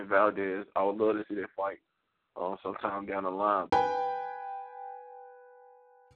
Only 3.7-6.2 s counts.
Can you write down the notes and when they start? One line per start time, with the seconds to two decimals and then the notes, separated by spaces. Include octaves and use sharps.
3.72 B4 G5 G#5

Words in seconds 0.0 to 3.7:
and Valdez, I would love to see that fight uh, sometime down the line.